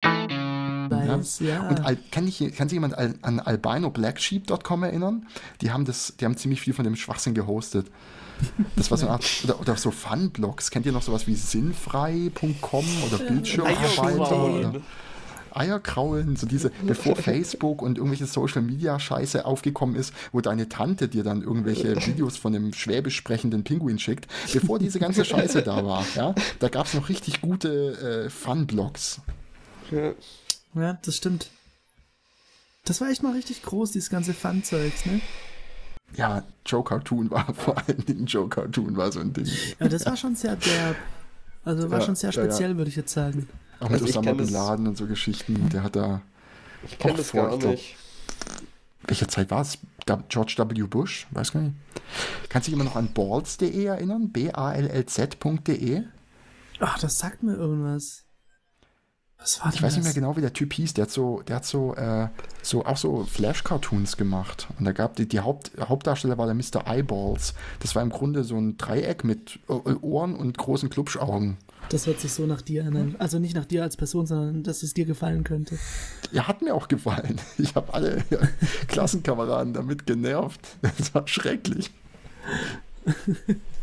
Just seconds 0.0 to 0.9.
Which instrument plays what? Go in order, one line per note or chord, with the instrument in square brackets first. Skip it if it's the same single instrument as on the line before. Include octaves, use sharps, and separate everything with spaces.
[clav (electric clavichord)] E3 D#4 [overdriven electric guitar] A3
[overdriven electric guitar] C#3